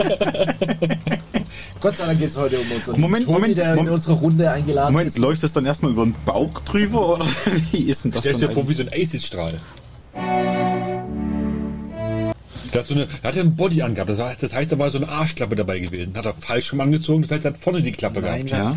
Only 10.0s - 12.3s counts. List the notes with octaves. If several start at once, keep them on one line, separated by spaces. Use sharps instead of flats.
B2 F#3 D4 F#4
D2 D3 F#3 A3
A1 A2 A3 E4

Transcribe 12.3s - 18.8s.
Der hat, so eine, er hat ja einen Body angehabt. Das, war, das heißt, da war so eine Arschklappe dabei gewesen. Hat er falsch rum angezogen. Das heißt, er hat vorne die Klappe Nein, gehabt. haben Ja.